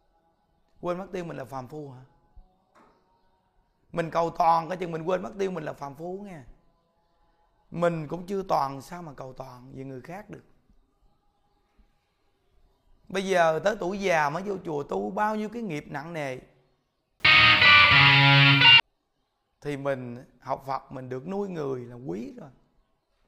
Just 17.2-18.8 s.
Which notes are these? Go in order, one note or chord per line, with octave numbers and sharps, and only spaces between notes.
D#4 F#4
B4 D5
C#3
B4 A#5